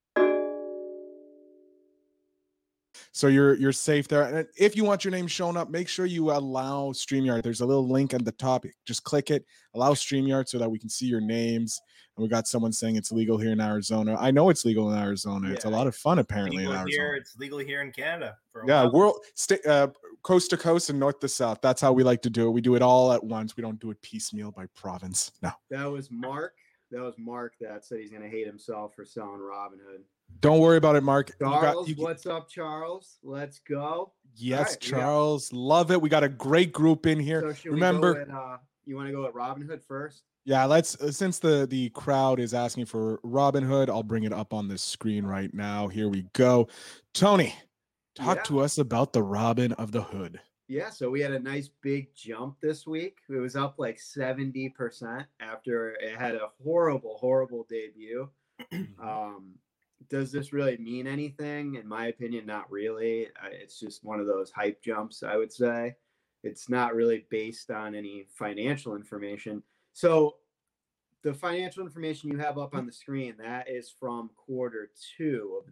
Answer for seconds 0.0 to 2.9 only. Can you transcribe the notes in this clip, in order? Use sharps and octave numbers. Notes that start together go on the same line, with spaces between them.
D4 F#4 G#4 D5 D#5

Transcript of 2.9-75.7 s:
so you're you're safe there. And if you want your name shown up, make sure you allow Streamyard. There's a little link at the top. Just click it. Allow Streamyard so that we can see your names. And we got someone saying it's legal here in Arizona. I know it's legal in Arizona. It's a lot of fun apparently Legal in Arizona. here, it's legal here in Canada. For a Yeah, while. world sta uh, coast to coast and north to south. That's how we like to do it. We do it all at once. We don't do it piecemeal by province. No, that was Mark. That was Mark that said he's gonna hate himself for selling Robinhood. don't worry about it, Mark. You got- Charles, you- what's up, Charles? Let's go. yes, got- Charles, love it. We got a great group in here. So Remember, at, uh, you want to go at Robinhood first? yeah, let's uh, since the the crowd is asking for Robin Hood, I'll bring it up on the screen right now. Here we go. Tony, talk Yeah. to us about the Robin of the Hood. Yeah, so we had a nice big jump this week. It was up like 70% after it had a horrible, horrible debut. Um, does this really mean anything? In my opinion, not really. It's just one of those hype jumps, I would say. It's not really based on any financial information. So the financial information you have up on the screen, that is from quarter two of